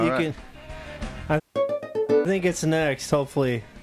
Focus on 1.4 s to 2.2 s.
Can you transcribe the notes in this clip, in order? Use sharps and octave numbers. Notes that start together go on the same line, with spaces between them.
C#5
D5
D#5
A4
B3 D4 A4